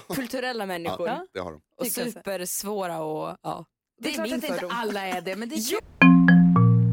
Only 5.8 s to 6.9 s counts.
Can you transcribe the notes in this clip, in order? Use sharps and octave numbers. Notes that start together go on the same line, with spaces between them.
F3 C4
F3
A#2